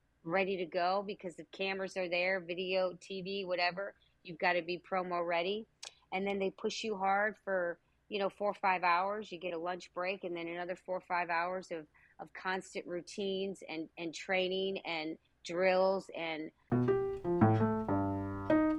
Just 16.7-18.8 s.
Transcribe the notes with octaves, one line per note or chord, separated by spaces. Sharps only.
B2
G4
F3
A2
A3
G2
D#4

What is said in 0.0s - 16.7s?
ready to go because the cameras are there, video, TV, whatever. You've got to be promo ready. And then they push you hard for you know, four or five hours, you get a lunch break, and then another four or five hours of, of constant routines and, and training and drills and